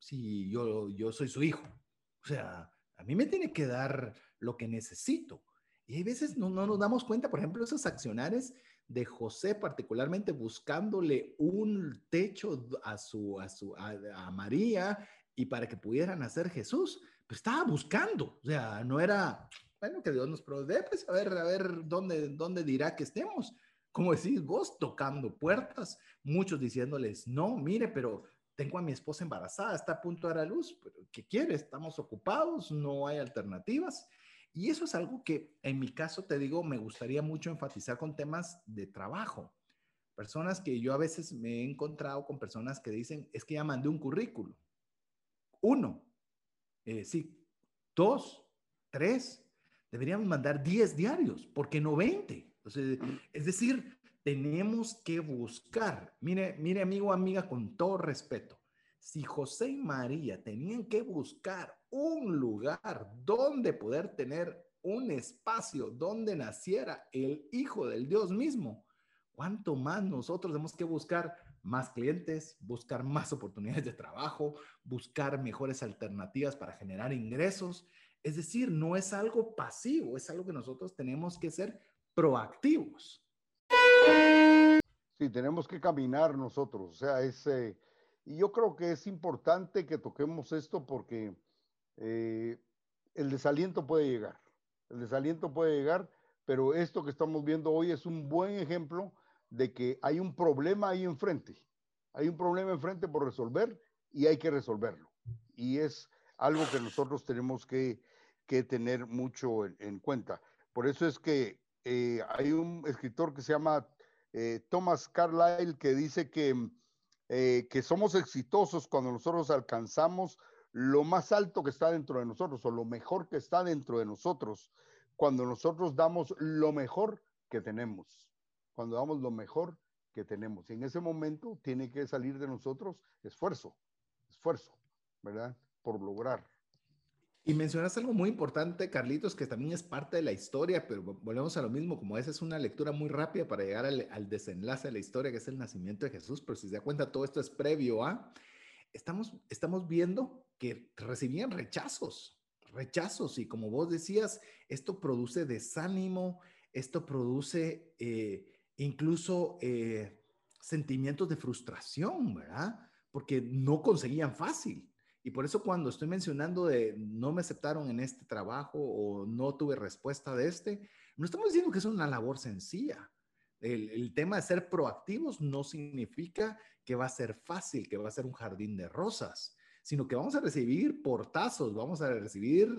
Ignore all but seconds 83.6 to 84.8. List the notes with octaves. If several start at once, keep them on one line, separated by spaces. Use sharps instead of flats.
B4
D#4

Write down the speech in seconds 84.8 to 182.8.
Sí, tenemos que caminar nosotros. O sea, es, eh, yo creo que es importante que toquemos esto porque eh, el desaliento puede llegar. El desaliento puede llegar, pero esto que estamos viendo hoy es un buen ejemplo de que hay un problema ahí enfrente. Hay un problema enfrente por resolver y hay que resolverlo. Y es algo que nosotros tenemos que, tener mucho en, cuenta. Por eso es que eh, hay un escritor que se llama eh, Thomas Carlyle que dice que, eh, que somos exitosos cuando nosotros alcanzamos lo más alto que está dentro de nosotros o lo mejor que está dentro de nosotros, cuando nosotros damos lo mejor que tenemos, cuando damos lo mejor tenemos. Y en ese momento tiene que salir de nosotros esfuerzo, esfuerzo, ¿verdad? Por lograr. Y mencionas algo muy importante, Carlitos, que también es parte de la historia, pero volvemos a lo mismo, como esa es una lectura muy rápida para llegar al, desenlace de la historia, que es el nacimiento de Jesús, pero si se da cuenta, todo esto es previo a, estamos, estamos viendo que recibían rechazos, rechazos, y como vos decías, esto produce desánimo, esto produce eh, incluso eh, sentimientos de frustración, ¿verdad? Porque no conseguían fácil. Y por eso cuando estoy mencionando de no me aceptaron en este trabajo o no tuve respuesta de este, no estamos diciendo que es una labor sencilla. El, el, tema de ser proactivos no significa que va a ser fácil, que va a ser un jardín de rosas, sino que vamos a recibir portazos, vamos a recibir